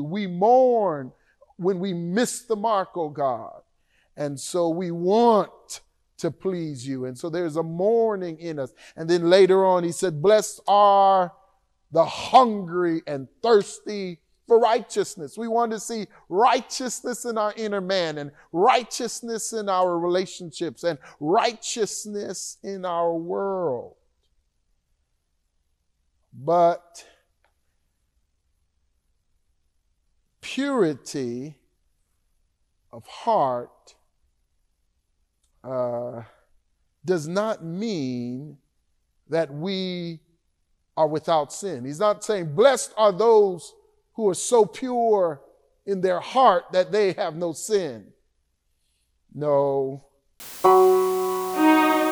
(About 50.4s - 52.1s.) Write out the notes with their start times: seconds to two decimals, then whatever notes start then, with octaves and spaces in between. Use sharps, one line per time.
50.64 F#3 B5
51.58 D#4